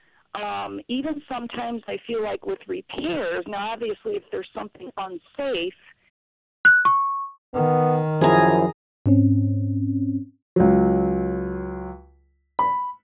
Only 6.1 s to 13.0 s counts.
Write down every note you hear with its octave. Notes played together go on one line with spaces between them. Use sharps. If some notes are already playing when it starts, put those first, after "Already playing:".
F#6
C#6
D#3 B3
F#2 F3 E4 G#4 A#5
G#2 C4 C#4
C#2 F#3
B5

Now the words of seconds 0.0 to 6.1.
Um, even sometimes I feel like with repairs, now obviously if there's something unsafe,